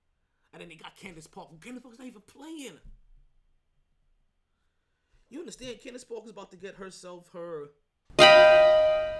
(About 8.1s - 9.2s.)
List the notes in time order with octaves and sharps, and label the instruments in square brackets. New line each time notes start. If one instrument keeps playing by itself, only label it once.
[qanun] D#5 F5 G5 B5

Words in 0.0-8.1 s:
and then they got Candace Parker. Candace Parker's not even playing. You understand? Candace Parker's about to get herself her